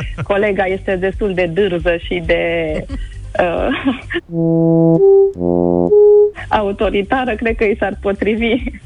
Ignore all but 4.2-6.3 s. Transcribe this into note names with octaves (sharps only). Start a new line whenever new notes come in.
E3
G4
F2
G#4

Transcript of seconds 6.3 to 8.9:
autoritară, cred că i s-ar potrivi.